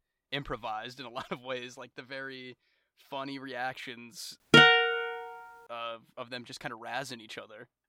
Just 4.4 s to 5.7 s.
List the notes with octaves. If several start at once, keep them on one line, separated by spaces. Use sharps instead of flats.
A#4 F#5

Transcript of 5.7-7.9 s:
of of them just kind of razzing each other.